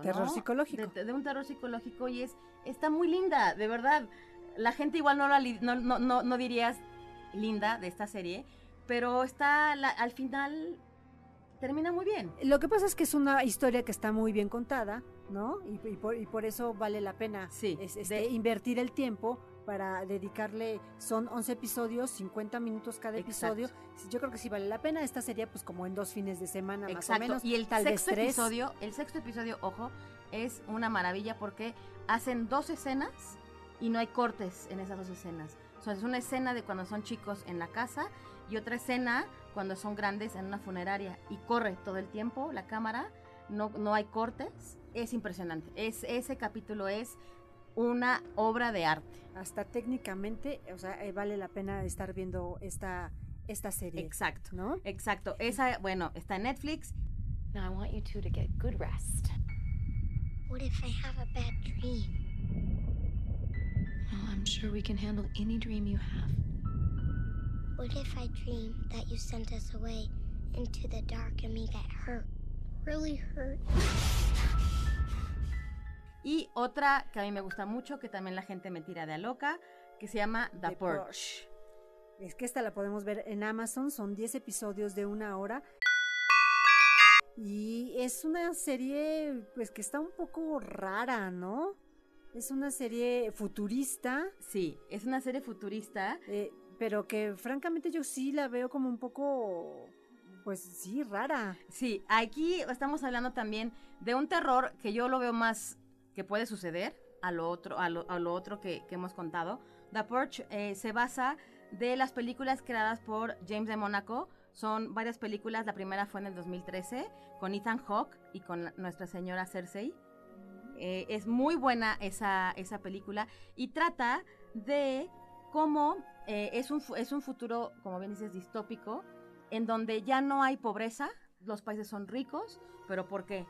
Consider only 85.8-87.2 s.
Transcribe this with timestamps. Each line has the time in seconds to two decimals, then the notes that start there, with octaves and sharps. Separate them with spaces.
85.82 F#6 B6
86.30 C#6 D6 B6 D#7
86.65 D6 G#6 D7
86.79 D7 D#7
86.98 D6 D#6 G#6 A#6 C7 F7